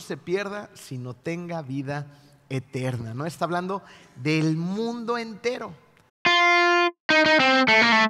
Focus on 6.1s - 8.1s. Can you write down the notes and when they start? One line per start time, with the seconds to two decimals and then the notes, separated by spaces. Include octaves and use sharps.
6.26 F4
7.10 D#4
7.26 D#4
7.40 C4
7.68 A3
7.82 A#3
7.92 A3